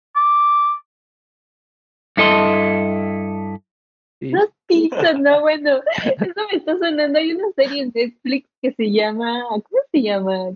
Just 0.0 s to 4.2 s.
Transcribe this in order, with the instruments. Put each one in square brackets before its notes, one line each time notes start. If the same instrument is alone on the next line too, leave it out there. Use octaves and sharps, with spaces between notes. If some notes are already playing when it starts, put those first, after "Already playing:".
[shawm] D6
[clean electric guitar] G2 E4 A4 D#5 A5 C6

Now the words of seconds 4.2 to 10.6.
Unas pizzas, no, bueno, eso me está sonando. Hay una serie en Netflix que se llama, ¿cómo se llama?